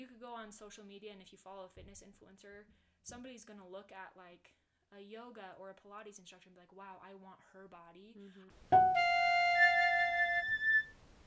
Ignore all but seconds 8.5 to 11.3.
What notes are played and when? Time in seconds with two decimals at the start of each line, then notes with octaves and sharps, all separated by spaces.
8.72 F#5
8.95 F5
9.55 A6